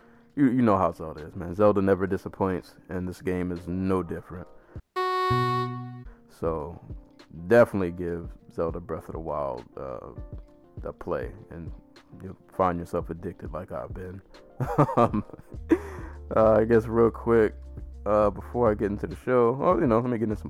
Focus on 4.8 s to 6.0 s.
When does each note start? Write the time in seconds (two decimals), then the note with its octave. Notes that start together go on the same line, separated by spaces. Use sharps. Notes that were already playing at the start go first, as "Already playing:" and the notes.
4.96 F#4
5.31 B2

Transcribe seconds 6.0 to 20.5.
So definitely give Zelda Breath of the Wild uh, play, and you'll find yourself addicted like I've been. um, uh, I guess real quick uh, before I get into the show, oh, you know, let me get in some